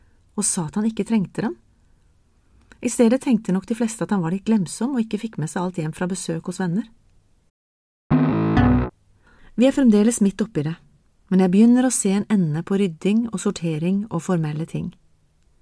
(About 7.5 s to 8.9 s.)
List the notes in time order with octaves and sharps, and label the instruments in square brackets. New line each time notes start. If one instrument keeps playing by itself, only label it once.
[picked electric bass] D#3 B3 C4
A2 E3
[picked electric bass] B1 [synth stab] G2 C#3 B3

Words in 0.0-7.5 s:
og sa at han ikke trengte dem. I stedet tenkte nok de fleste at han var litt glemsom og ikke fikk med seg alt hjem fra besøk hos venner.